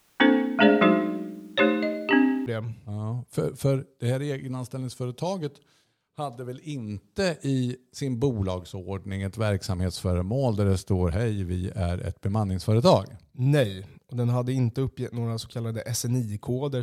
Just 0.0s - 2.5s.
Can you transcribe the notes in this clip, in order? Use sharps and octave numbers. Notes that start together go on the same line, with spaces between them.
A#3 C4 D4 E4 A4 C5
G#3 A3 D4 G#4 C5 D5
F#3 G#3 D#4 F#4 C5
A3 D#4 G4 C5 C#5
D#5
C4 D4 G4